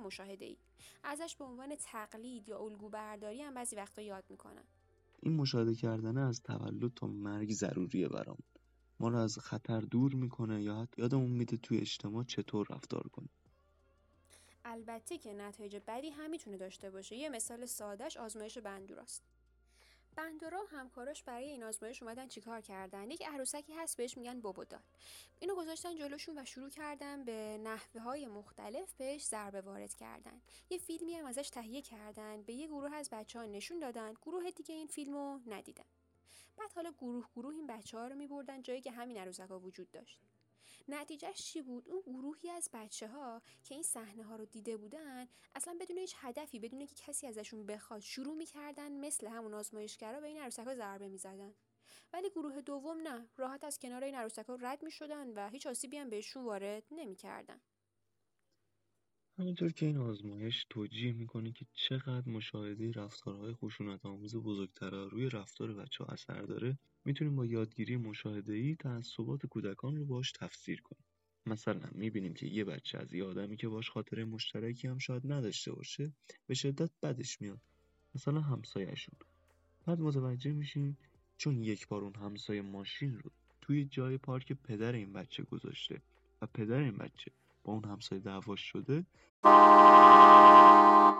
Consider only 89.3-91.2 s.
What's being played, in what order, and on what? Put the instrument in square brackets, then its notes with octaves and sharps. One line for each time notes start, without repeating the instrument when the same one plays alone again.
[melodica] G#3 D#4 F4 G4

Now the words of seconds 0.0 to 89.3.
مشاهده ای ازش به عنوان تقلید یا الگو برداری هم بعضی وقتا یاد می‌کنن این مشاهده کردن از تولد تا مرگ ضروریه برام. ما رو از خطر دور می‌کنه یا حتی یادمون میده توی اجتماع چطور رفتار کنیم. البته که نتایج بدی هم می‌تونه داشته باشه. یه مثال سادهش آزمایش بندوراست. بندورا و همکاراش برای این آزمایش اومدن چیکار کردن؟ یک عروسکی هست بهش میگن بابودال اینو گذاشتن جلوشون و شروع کردن به نحوه های مختلف بهش ضربه وارد کردن. یه فیلمی هم ازش تهیه کردن به یه گروه از بچه ها نشون دادن گروه دیگه این فیلمو ندیدن. بعد حالا گروه گروه این بچه ها رو می جایی که همین عروسک ها وجود داشت. نتیجهش چی بود؟ اون گروهی از بچه ها که این صحنه ها رو دیده بودن اصلا بدون هیچ هدفی بدون که کسی ازشون بخواد شروع می‌کردن مثل همون آزمایشگرا به این عروسک ها ضربه می‌زدن. ولی گروه دوم نه راحت از کنار این عروسک ها رد می‌شدن و هیچ آسیبی هم بهشون وارد نمی‌کردن. همونطور که این آزمایش توجیه می‌کنه که چقدر مشاهده رفتارهای خشونت آموز بزرگترها روی رفتار بچه ها اثر داره می‌تونیم با یادگیری مشاهده‌ای تعصبات کودکان رو باش تفسیر کنیم. مثلا می‌بینیم که یه بچه از یه آدمی که باش خاطره مشترکی هم شاید نداشته باشه به شدت بدش میاد. مثلا همسایهشون. بعد متوجه میشیم چون یک بار اون همسایه ماشین رو توی جای پارک پدر این بچه گذاشته و پدر این بچه با اون همسایه دعواش شده